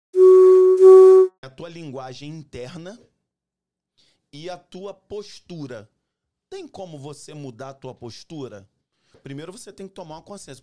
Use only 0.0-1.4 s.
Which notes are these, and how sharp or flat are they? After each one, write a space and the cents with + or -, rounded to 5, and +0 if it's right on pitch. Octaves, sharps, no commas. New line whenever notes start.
F#4 +10
F#4 +30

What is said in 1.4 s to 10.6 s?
a tua linguagem interna e a tua postura. Tem como você mudar a tua postura? Primeiro você tem que tomar uma consciência.